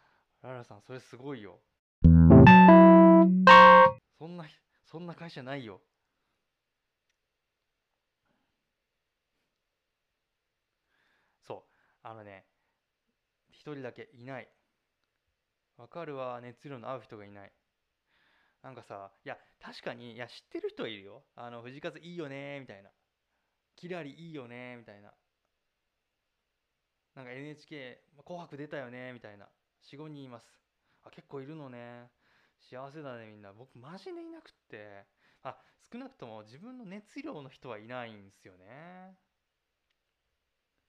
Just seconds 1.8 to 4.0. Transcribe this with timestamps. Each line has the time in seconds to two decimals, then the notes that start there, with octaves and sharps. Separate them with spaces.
2.04 E2
2.30 A2 C3
2.47 F#3 A5
2.68 E4
3.47 C5 A#5 C#6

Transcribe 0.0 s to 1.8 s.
ララさんそれすごいよ。